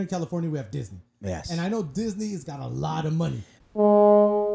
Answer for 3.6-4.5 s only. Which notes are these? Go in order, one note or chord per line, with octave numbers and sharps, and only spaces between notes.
G#3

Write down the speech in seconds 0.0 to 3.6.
in California we have Disney. Yes. and I know Disney has got a lot of money,